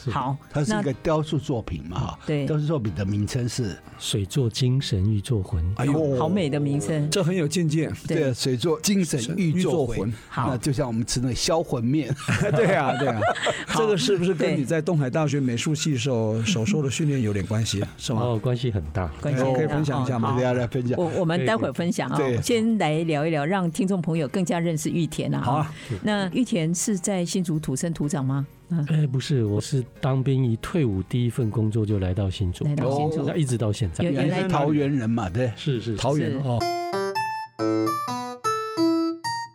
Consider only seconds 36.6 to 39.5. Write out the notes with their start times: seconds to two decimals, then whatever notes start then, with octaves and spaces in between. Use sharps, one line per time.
36.61 F4
36.93 G3
37.15 A5
37.59 A2
37.87 D5
38.08 B3
38.44 A4
38.77 E4
39.25 A#5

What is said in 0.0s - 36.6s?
好，它是一个雕塑作品嘛哈，对，雕塑作品的名称是水作精神玉作魂，哎呦，好美的名称，这很有境界，对，水作精神玉作魂，好，那就像我们吃那个销魂面，对啊，对啊，这个是不是跟你在东海大学美术系时候所受的训练有点关系？是吗？哦，关系很大，关系可以分享一下吗？大家来分享，我我们待会儿分享啊，先来聊一聊，让听众朋友更加认识玉田啊。好啊，那玉田是在新竹土生土长吗？哎，不是，我是当兵一退伍，第一份工作就来到新竹，来到新竹，那一直到现在。原来桃园人嘛，对，是是桃园哦。